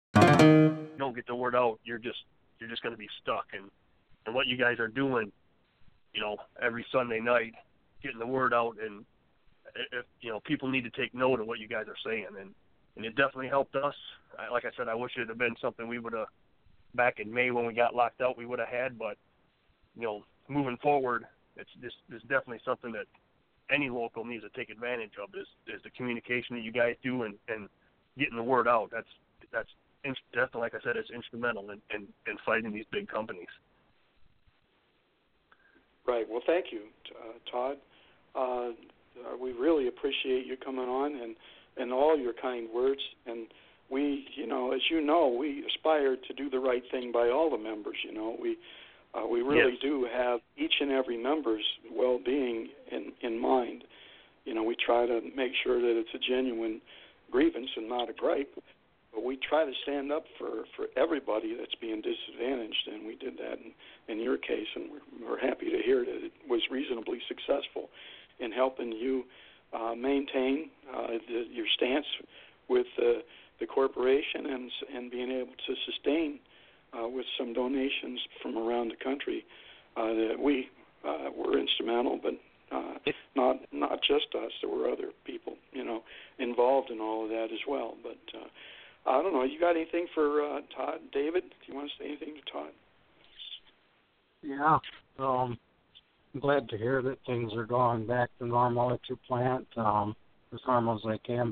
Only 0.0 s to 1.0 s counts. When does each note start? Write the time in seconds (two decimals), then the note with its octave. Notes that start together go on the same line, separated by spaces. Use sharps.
0.16 G#2
0.21 F3
0.27 D3
0.33 F2
0.39 D#3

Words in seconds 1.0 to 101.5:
don't get the word out, you're just you're just going to be stuck. And and what you guys are doing, you know, every Sunday night, getting the word out, and if you know people need to take note of what you guys are saying, and and it definitely helped us. I, like I said, I wish it had been something we would have back in May when we got locked out, we would have had, but you know, moving forward, it's just it's definitely something that any local needs to take advantage of is is the communication that you guys do and and getting the word out. That's that's in- definitely, like I said, it's instrumental in, in, in fighting these big companies. Right. Well, thank you, uh, Todd. Uh, uh, we really appreciate you coming on and and all your kind words. And we, you know, as you know, we aspire to do the right thing by all the members. You know, we uh, we really Yes. do have each and every member's well-being in in mind. You know, we try to make sure that it's a genuine grievance and not a gripe. But we try to stand up for for everybody that's being disadvantaged, and we did that in, in your case, and we're, we're happy to hear that it was reasonably successful in helping you uh, maintain uh, the, your stance with uh, the corporation and and being able to sustain uh, with some donations from around the country uh, that we uh, were instrumental, but uh, not not just us. There were other people, you know, involved in all of that as well. But uh, I don't know. You got anything for uh, Todd, David? Do you want to say anything to Todd? Yeah. Um, I'm glad to hear that things are going back to normal at your plant, um, as normal as they can